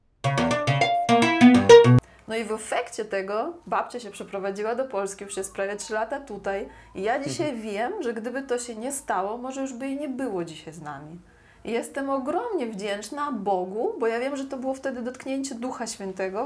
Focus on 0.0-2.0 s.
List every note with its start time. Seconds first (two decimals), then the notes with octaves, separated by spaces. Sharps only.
0.24 C#3
0.38 E2
0.51 D4
0.67 C#3
0.81 F5
1.09 A#3
1.22 E4
1.41 B3
1.54 G2
1.69 A#4
1.84 B2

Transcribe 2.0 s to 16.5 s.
No i w efekcie tego babcia się przeprowadziła do Polski, już jest prawie 3 lata tutaj i ja dzisiaj wiem, że gdyby to się nie stało, może już by jej nie było dzisiaj z nami. I jestem ogromnie wdzięczna Bogu, bo ja wiem, że to było wtedy dotknięcie Ducha Świętego,